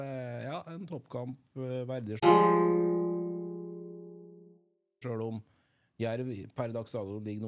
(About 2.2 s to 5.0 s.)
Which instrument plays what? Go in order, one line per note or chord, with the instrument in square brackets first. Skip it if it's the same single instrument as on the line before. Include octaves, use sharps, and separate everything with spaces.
[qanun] F3 G3 G#3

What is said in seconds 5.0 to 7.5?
sjøl om Jerv per dags dato ligger